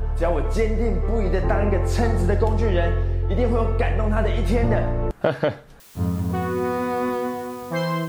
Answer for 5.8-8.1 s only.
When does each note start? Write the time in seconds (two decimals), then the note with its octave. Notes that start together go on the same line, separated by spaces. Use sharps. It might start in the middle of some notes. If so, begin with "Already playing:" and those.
5.96 F2 G#2
6.32 B3 F#4
7.70 E3 C5 C6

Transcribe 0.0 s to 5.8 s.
只要我坚定不移的当一个称职的工具人，一定会有感动她的一天的。